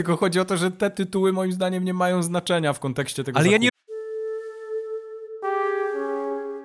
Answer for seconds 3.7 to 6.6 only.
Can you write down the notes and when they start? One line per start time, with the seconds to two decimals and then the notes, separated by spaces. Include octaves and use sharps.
3.89 A4
5.43 G4 G#4
5.94 C#4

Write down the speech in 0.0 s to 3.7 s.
tylko chodzi o to, że te tytuły moim zdaniem nie mają znaczenia w kontekście tego Ale ja nie zakupu.